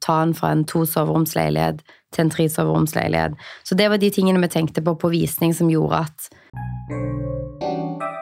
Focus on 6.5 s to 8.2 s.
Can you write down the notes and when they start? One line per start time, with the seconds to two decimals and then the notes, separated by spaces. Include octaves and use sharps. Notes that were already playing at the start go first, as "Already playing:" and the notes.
6.53 B1 G#5
6.88 B1 D3 C5 C#5
7.61 E3 G3 C#4 D4 F#4 G4
8.00 D5 E5 G5 D6 D#6